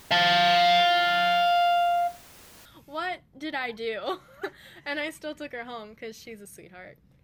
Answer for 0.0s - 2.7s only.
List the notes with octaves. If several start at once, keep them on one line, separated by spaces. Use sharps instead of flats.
F5 A5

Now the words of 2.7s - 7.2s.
What did I do?" and I still took her home cuz she's a sweetheart.